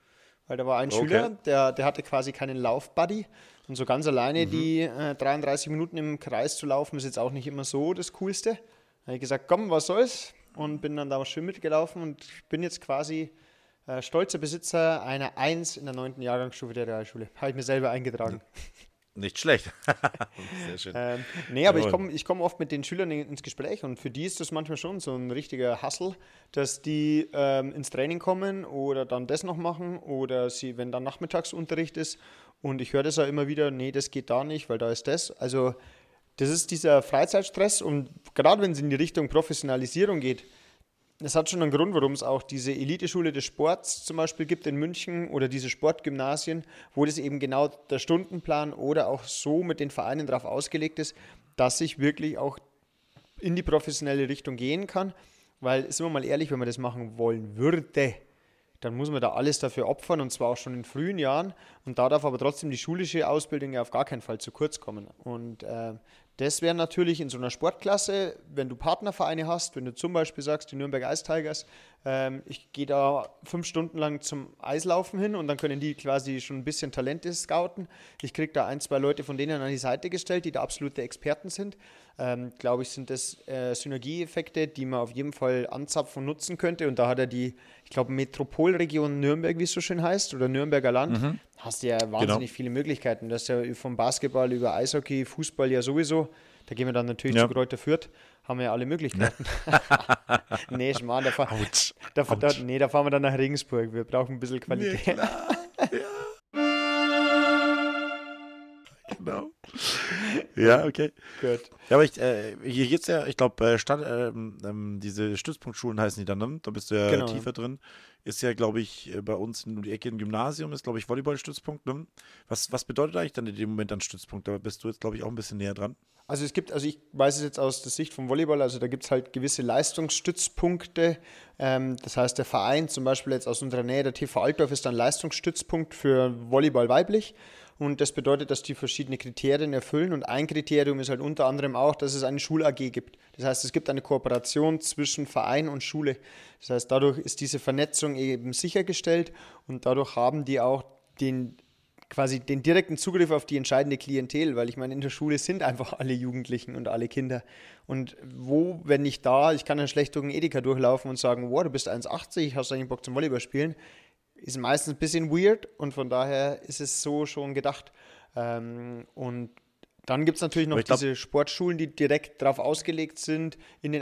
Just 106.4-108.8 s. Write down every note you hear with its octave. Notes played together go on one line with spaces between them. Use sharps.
D4 F5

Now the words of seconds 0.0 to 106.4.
Weil da war ein okay. Schüler, der, der hatte quasi keinen Laufbuddy. Und so ganz alleine mhm. die äh, 33 Minuten im Kreis zu laufen, ist jetzt auch nicht immer so das Coolste. Da habe ich gesagt, komm, was soll's? Und bin dann da schön mitgelaufen und bin jetzt quasi äh, stolzer Besitzer einer 1 in der 9. Jahrgangsstufe der Realschule. Habe ich mir selber eingetragen. Nicht schlecht. Sehr schön. Ähm, nee, aber ich komme ich komm oft mit den Schülern ins Gespräch und für die ist das manchmal schon so ein richtiger Hassel, dass die ähm, ins Training kommen oder dann das noch machen oder sie, wenn dann Nachmittagsunterricht ist und ich höre das auch immer wieder, nee, das geht da nicht, weil da ist das. Also das ist dieser Freizeitstress und gerade wenn es in die Richtung Professionalisierung geht, es hat schon einen Grund, warum es auch diese Eliteschule des Sports zum Beispiel gibt in München oder diese Sportgymnasien, wo das eben genau der Stundenplan oder auch so mit den Vereinen darauf ausgelegt ist, dass ich wirklich auch in die professionelle Richtung gehen kann. Weil, sind wir mal ehrlich, wenn man das machen wollen würde, dann muss man da alles dafür opfern und zwar auch schon in frühen Jahren. Und da darf aber trotzdem die schulische Ausbildung ja auf gar keinen Fall zu kurz kommen. Und äh, das wäre natürlich in so einer Sportklasse, wenn du Partnervereine hast, wenn du zum Beispiel sagst, die Nürnberg Ice Tigers, ähm, ich gehe da fünf Stunden lang zum Eislaufen hin und dann können die quasi schon ein bisschen Talente scouten. Ich kriege da ein, zwei Leute von denen an die Seite gestellt, die da absolute Experten sind. Ähm, Glaube ich, sind das äh, Synergieeffekte, die man auf jeden Fall anzapfen und nutzen könnte. Und da hat er die, ich glaube, Metropolregion Nürnberg, wie es so schön heißt, oder Nürnberger Land, mhm. hast du ja wahnsinnig genau. viele Möglichkeiten. Das ist ja vom Basketball über Eishockey, Fußball ja sowieso. Da gehen wir dann natürlich ja. zu Kräuter Fürth, haben wir ja alle Möglichkeiten. nee, Schmarrn, da, fahr, da, da, nee, da fahren wir dann nach Regensburg. Wir brauchen ein bisschen Qualität. Nee, ja,